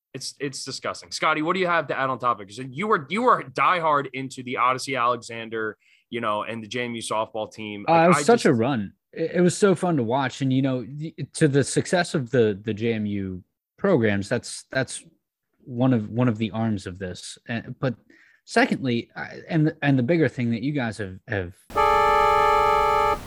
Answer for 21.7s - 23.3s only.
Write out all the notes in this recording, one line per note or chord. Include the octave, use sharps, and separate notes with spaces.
G#4 A4 D5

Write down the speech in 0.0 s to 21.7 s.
It's it's disgusting. Scotty, what do you have to add on topic? Because you were you were diehard into the Odicci Alexander, you know, and the JMU softball team. Uh, like, uh, it was I such just, a run. It was so fun to watch, and you know, to the success of the the JMU programs, that's that's one of one of the arms of this. And, but secondly, and and the bigger thing that you guys have have